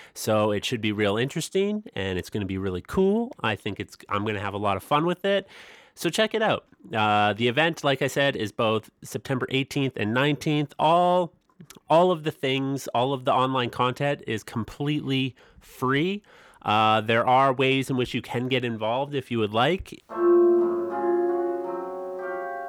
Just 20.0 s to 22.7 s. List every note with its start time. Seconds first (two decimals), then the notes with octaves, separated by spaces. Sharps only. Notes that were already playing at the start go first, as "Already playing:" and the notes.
20.09 A#2 A3 C5 E5
20.58 F#2 A2
20.90 C#3 F4 G#4
21.29 F#4
21.64 F#3 C4
22.19 G4 C#5 F5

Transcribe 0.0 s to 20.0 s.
so it should be real interesting, and it's going to be really cool. I think it's I'm going to have a lot of fun with it. So check it out. Uh, the event, like I said, is both September 18th and 19th. All all of the things, all of the online content is completely free. Uh, there are ways in which you can get involved if you would like.